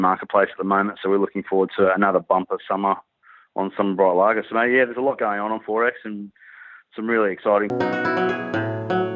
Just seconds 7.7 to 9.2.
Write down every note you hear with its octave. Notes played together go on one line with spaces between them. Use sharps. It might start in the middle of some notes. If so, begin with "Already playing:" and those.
Already playing: B2 B3 C#4
F#3 D#4
F#4
E4
F#3
G#4
A2
F#3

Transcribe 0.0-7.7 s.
marketplace at the moment. So we're looking forward to another bumper summer on Summer Bright Lager. So yeah, there's a lot going on on XXXX and some really exciting